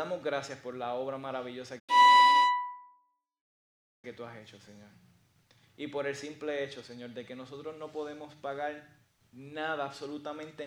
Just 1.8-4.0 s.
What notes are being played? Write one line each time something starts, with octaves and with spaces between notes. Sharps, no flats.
B5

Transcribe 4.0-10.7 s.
que tú has hecho, Señor. Y por el simple hecho, Señor, de que nosotros no podemos pagar nada, absolutamente